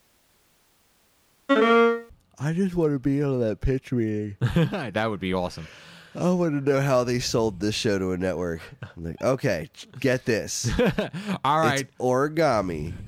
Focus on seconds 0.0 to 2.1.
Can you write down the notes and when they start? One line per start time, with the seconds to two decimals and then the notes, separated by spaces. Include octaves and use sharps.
1.50 C#4
1.55 A3
1.61 A#3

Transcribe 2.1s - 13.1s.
I just want to be on that pitch meeting. that would be awesome. I want to know how they sold this show to a network. I'm like, okay, get this. All right, It's origami,